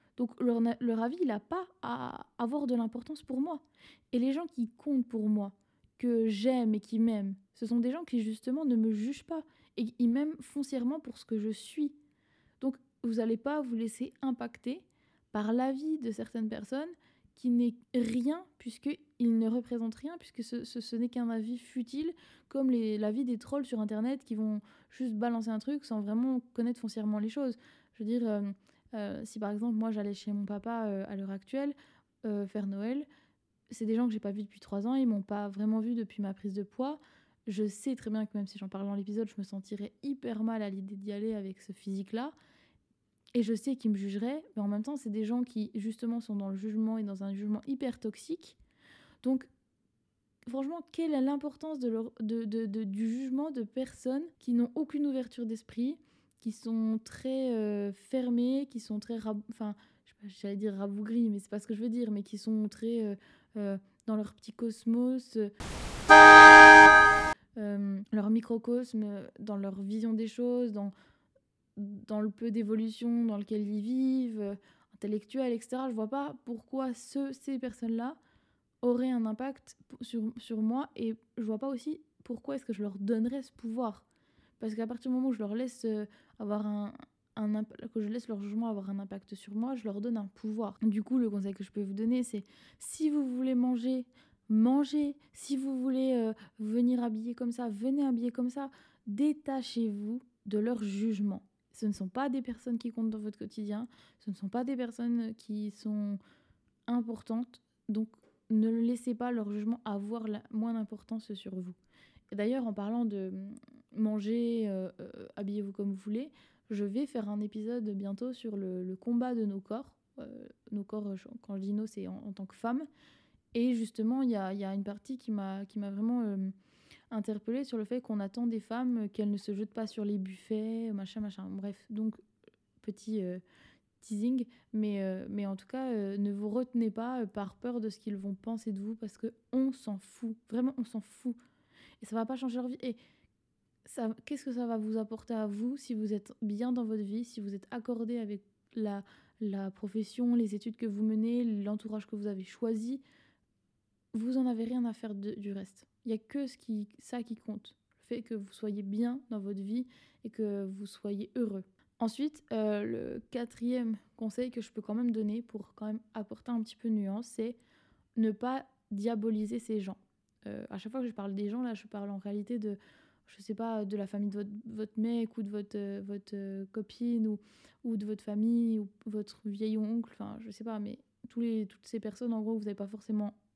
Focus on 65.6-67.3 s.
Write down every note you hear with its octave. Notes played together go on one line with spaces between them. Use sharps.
D#4 G#4 G5